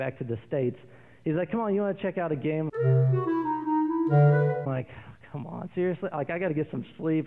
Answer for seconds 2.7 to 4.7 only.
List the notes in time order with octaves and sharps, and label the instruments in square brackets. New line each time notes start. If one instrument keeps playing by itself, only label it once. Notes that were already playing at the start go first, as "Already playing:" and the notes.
[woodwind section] A4
[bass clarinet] C3 [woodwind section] A#4
[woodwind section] F#4
E4
D#4
D#4
E4
[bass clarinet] D3 [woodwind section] A#4
[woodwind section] B4
B4